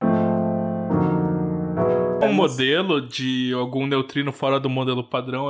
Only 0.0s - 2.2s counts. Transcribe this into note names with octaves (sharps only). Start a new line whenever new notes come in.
G#2 F3 A3 C4
F2 D3 F#3 A#3 D#4
B2 F#3 B3 E4 G#4